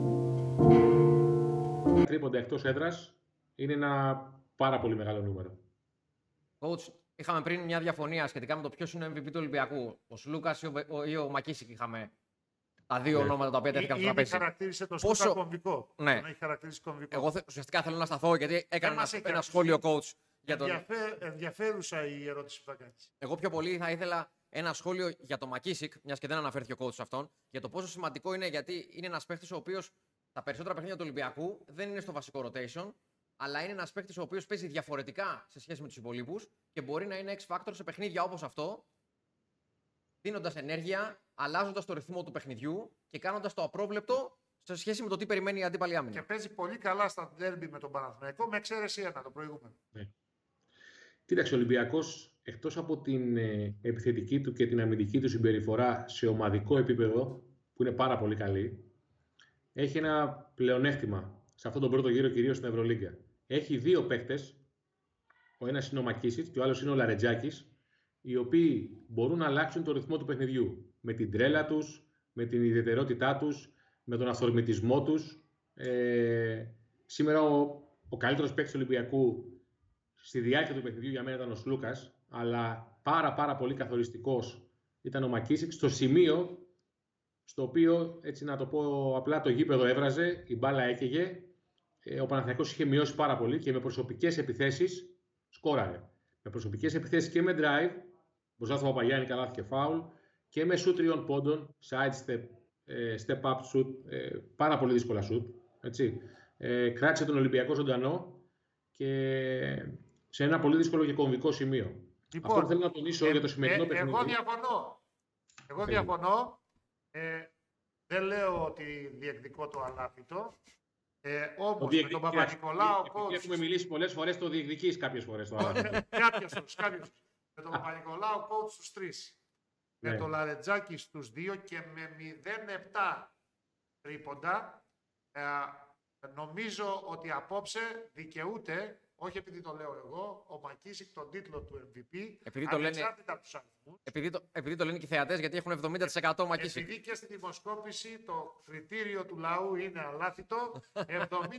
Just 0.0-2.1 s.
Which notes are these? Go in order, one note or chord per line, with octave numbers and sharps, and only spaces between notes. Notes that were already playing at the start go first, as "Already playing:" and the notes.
Already playing: C3 A#3 D4 F4
D3 A#3 F4
F3 D4